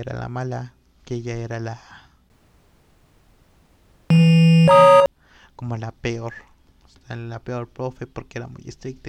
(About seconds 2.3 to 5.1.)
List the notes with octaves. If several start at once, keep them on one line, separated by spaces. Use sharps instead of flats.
E3
C#5 A#5 D#6